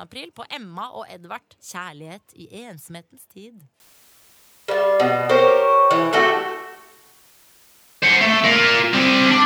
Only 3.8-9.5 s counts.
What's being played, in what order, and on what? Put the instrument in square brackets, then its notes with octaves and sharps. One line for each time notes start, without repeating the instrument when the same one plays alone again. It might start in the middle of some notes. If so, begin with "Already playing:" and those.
[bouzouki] G3 F4
B2
G4 A#4 C5 C#5
E3
A3 F#4 G4 A4
[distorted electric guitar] C5 F#5
A3
F4 A#4
G3 C4
D4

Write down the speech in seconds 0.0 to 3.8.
april på Emma og Edvard Kjærlighet i ensomhetens tid.